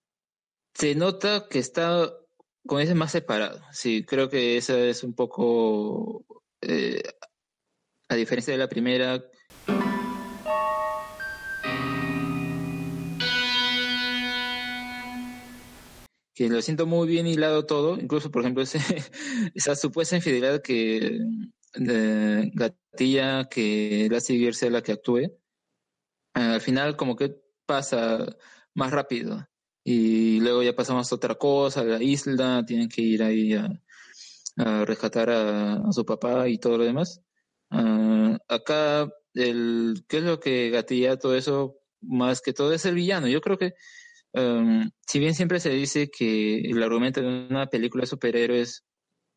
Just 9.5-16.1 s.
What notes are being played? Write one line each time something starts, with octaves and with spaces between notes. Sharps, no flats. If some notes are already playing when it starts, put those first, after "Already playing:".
G3 A3 B3
B5 A6
D#5 A5 C#6
G6
E2 C3 B3 C#4 G4 D#5
B3 B4